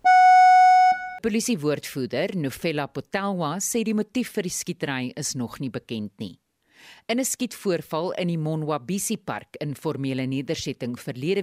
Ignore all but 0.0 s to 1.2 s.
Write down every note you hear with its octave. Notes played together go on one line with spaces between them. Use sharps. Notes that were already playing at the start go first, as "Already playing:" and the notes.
F#5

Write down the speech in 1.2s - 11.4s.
Polisiewoordvoerder, Novella Potelwa, sê die motief vir die skietery is nog nie bekend nie. In 'n skietvoorval in die Monwabisi Park in formele nedersetting verlede